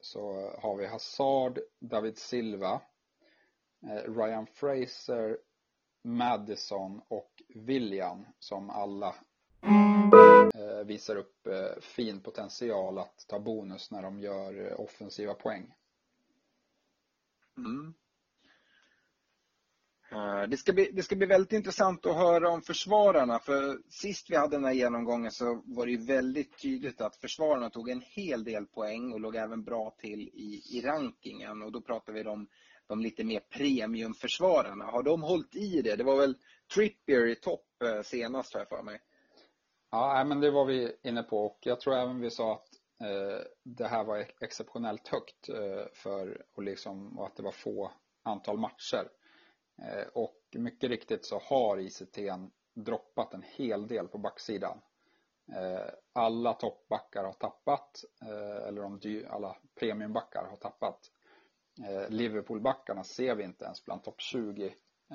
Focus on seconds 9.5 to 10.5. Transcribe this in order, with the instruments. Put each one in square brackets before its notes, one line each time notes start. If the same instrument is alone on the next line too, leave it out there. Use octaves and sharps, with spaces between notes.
[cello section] G3 G#3
[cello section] F2 G#3 E4 [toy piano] A4 [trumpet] B4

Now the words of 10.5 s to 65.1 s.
visar upp fin potential att ta bonus när de gör offensiva poäng. Mm. Eh, det ska, bli, det ska bli väldigt intressant att höra om försvararna för sist vi hade den här genomgången så var det ju väldigt tydligt att försvararna tog en hel del poäng och låg även bra till i, i rankingen och då pratar vi om de lite mer premiumförsvararna. Har de hållit i det? Det var väl Trippier i topp eh, senast har jag för mig. Ja, men det var vi inne på och jag tror även vi sa att eh, det här var exceptionellt högt eh, för och, liksom, och att det var få antal matcher. Eh, och mycket riktigt så har ICT droppat en hel del på backsidan. Eh, alla toppbackar har tappat, eh, eller de alla premiumbackar har tappat. Liverpoolbackarna ser vi inte ens bland topp 20